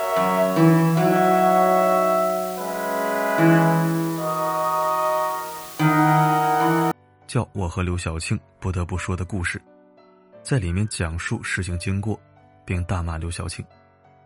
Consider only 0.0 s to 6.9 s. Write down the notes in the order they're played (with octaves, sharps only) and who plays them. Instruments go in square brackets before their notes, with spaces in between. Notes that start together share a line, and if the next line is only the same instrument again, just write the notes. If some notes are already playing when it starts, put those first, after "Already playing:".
Already playing: [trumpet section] F#4 A#4 C#5 E5
[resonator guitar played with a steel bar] F#2
E3
[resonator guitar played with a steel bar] F#3 [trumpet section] D#4 F#4 C#5 E5
[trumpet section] G#3 C#4 G#4 B4 E5
[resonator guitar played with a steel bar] E3
[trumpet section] F#4 A#4 D#5
[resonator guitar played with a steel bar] D#3 [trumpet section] E4 A#4 D#5 F#5
[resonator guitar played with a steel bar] E3